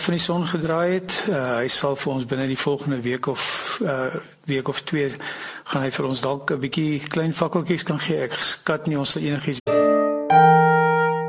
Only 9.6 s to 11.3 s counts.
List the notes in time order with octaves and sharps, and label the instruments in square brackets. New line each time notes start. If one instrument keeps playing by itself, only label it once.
[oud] A3 D4 [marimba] D5 [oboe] D#5
[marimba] E3 [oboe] A#4 [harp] G5